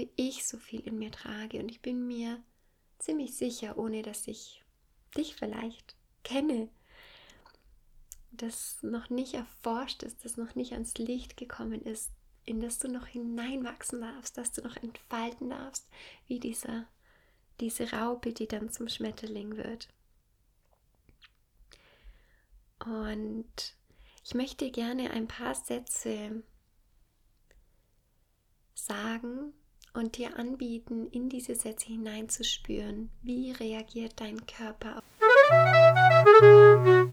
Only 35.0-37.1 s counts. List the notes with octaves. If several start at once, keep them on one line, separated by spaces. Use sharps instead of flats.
A4
B4
C#5
D5
B2 E5
F#5
E5
F#5
E5
G#4
A4
B2 G#4
F#4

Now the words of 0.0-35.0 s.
wie ich so viel in mir trage. Und ich bin mir ziemlich sicher, ohne dass ich dich vielleicht kenne, das noch nicht erforscht ist, das noch nicht ans Licht gekommen ist, in das du noch hineinwachsen darfst, dass du noch entfalten darfst, wie dieser, diese Raupe, die dann zum Schmetterling wird. Und ich möchte gerne ein paar Sätze sagen und dir anbieten, in diese Sätze hineinzuspüren. Wie reagiert dein Körper